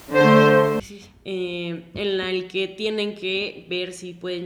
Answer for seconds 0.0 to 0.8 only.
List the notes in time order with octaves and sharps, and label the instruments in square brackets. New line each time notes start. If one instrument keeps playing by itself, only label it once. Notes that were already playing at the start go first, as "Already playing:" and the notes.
[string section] D3 A3 C5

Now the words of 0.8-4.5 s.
sí. Eh, en la el que tienen que ver si pueden